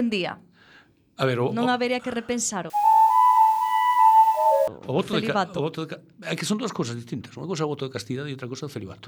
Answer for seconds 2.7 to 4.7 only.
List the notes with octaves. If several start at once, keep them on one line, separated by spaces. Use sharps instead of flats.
G#5
A5
B5
B5
A5
B5
A5
D#5
C#5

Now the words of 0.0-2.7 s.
en día? A ver, o, non habería que repensar